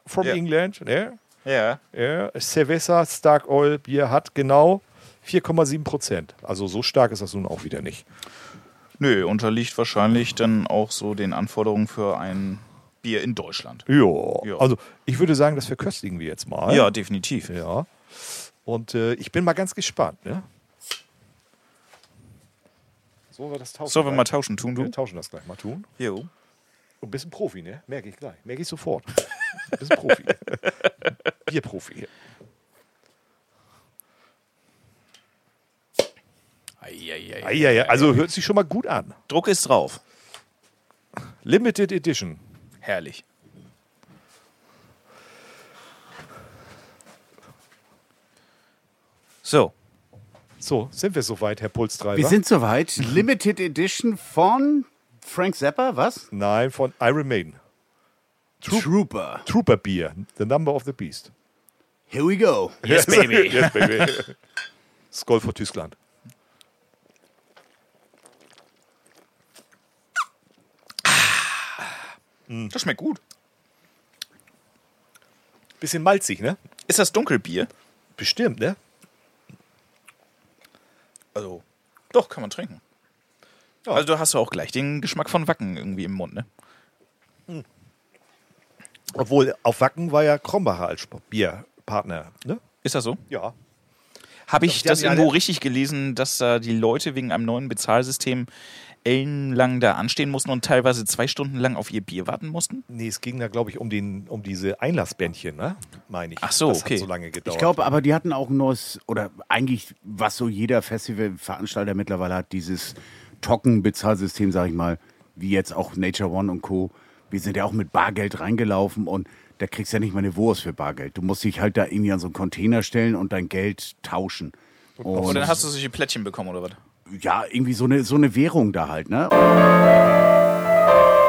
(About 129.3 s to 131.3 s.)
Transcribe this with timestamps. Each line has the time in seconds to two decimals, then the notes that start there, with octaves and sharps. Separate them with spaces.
129.31 F3 A3 D4 C5 D5
129.57 C#5 D#5
129.83 E5
129.94 D#5
130.05 D5 E5
130.65 E5
130.76 D#5
130.87 C5 D5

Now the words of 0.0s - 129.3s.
From Ja. England, ne? Ja. Ja. Cerveza Stark Oil Bier hat genau 4,7 Prozent. Also so stark ist das nun auch wieder nicht. Nö, unterliegt wahrscheinlich dann auch so den Anforderungen für ein Bier in Deutschland. Ja. Ja. Also ich würde sagen, das verköstigen wir jetzt mal. Ja, definitiv. Ja. Und äh, ich bin mal ganz gespannt. Ne? Sollen wir das tauschen? Sollen wir mal tauschen, tun Wir du? tauschen das gleich mal tun. Jo. Du bist ein Profi, ne? Merke ich gleich. Merke ich sofort. Du bist ein Profi. Bierprofi. Eieiei. Ja. Also hört sich schon mal gut an. Druck ist drauf. Limited Edition. Herrlich. So. So, sind wir soweit, Herr Pulstreiber? Wir sind soweit. Limited Edition von Frank Zappa, was? Nein, von Iron Maiden. Trooper. Trooper Bier. The Number of the Beast. Here we go. Yes, baby. yes, baby. Skoll vor Tyskland. Das schmeckt gut. Bisschen malzig, ne? Ist das Dunkelbier? Bestimmt, ne? Also, doch, kann man trinken. Ja. Also, du hast auch gleich den Geschmack von Wacken irgendwie im Mund, ne? Obwohl, auf Wacken war ja Krombacher als Bierpartner, ne? Ist das so? Ja. Habe ich das irgendwo richtig gelesen, dass da die Leute wegen einem neuen Bezahlsystem ellenlang da anstehen mussten und teilweise zwei Stunden lang auf ihr Bier warten mussten? Nee, es ging da, glaube ich, um, den, um diese Einlassbändchen, ne? Meine ich. Ach so, das okay. hat so lange gedauert. Ich glaube, aber die hatten auch ein neues, oder eigentlich, was so jeder Festivalveranstalter mittlerweile hat, dieses Tocken-Bezahlsystem, sag ich mal, wie jetzt auch Nature One und Co. Wir sind ja auch mit Bargeld reingelaufen und da kriegst du ja nicht mal eine Wurst für Bargeld. Du musst dich halt da irgendwie an so einen Container stellen und dein Geld tauschen. Und Und dann hast du solche Plättchen bekommen oder was? Ja, irgendwie so eine, so eine Währung da halt, ne?